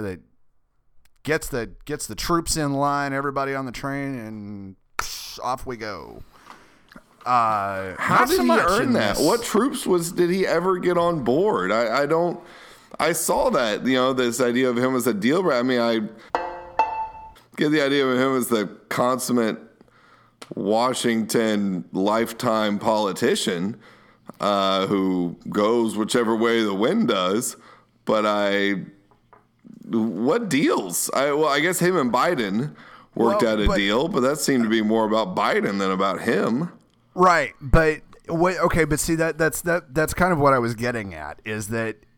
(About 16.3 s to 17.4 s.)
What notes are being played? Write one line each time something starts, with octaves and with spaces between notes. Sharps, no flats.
F3
A5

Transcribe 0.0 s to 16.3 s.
that gets the gets the troops in line, everybody on the train, and psh, off we go. Uh, How did so he earn that? this. What troops was did he ever get on board? I, I don't. I saw that you know this idea of him as a deal. I mean, I